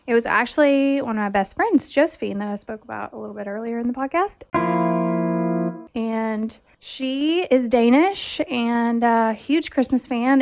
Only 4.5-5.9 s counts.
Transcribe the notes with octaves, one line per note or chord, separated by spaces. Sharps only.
F3 A#3 E4 F4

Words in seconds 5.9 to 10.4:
And she is Danish and a huge Christmas fan.